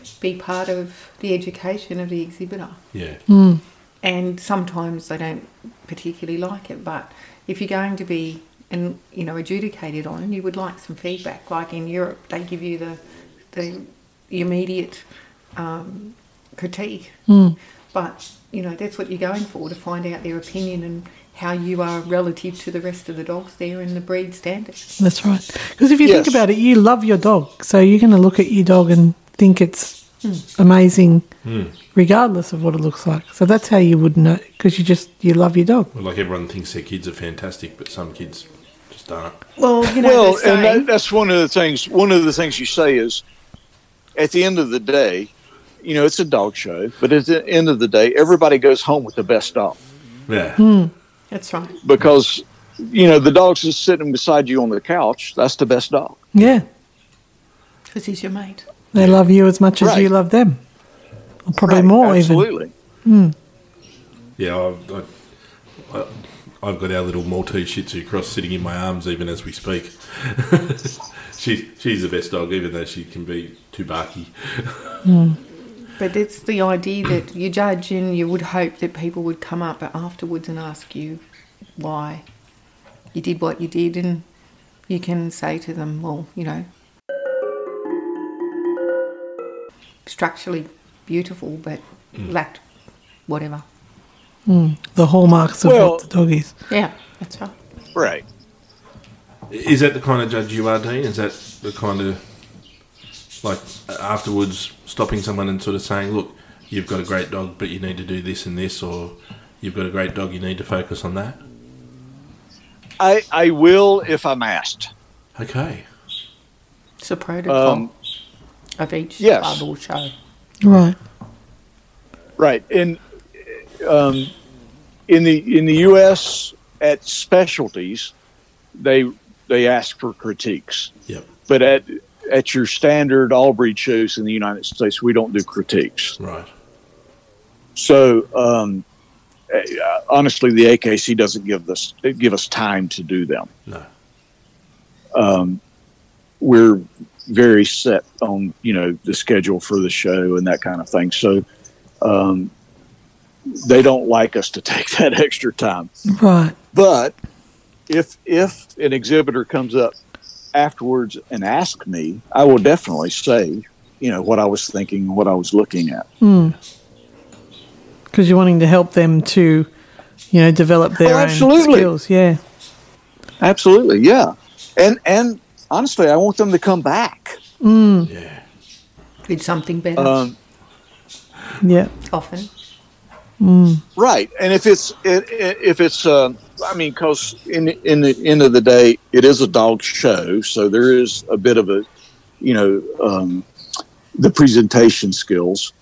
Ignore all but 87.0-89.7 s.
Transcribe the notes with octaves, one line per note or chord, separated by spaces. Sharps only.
C#5
C5
G#4
F#4
D#4
F4
D#4
F4
D#4
F4
C5
C5
A#4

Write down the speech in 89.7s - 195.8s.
structurally beautiful but lacked whatever. Mm. The hallmarks of Well- what the dog is. Yeah, that's right. Right. Is that the kind of judge you are, Dean? Is that the kind of like afterwards stopping someone and sort of saying, "Look, you've got a great dog, but you need to do this and this," or "You've got a great dog, you need to focus on that." I, I will if I'm asked. Okay. It's a protocol Um, of each yes. club show. Right. Right. In um, in the in the U.S. at specialties, they they ask for critiques, Yep. but at at your standard all breed shows in the United States, we don't do critiques. Right. So um, uh, honestly, the AKC doesn't give us give us time to do them. No. Um, we're very set on you know the schedule for the show and that kind of thing. So um, they don't like us to take that extra time. Right. But if if an exhibitor comes up afterwards and asks me, I will definitely say, you know, what I was thinking, what I was looking at. Mm. Because you're wanting to help them to, you know, develop their Oh, own absolutely. skills. Yeah. Absolutely, yeah. And and honestly, I want them to come back. Mm. Yeah. With something better, Um, Yeah. often. right. And if it's it, it- if it's uh, I mean, because in in the end of the day, it is a dog show, so there is a bit of a, you know, um, the presentation skills.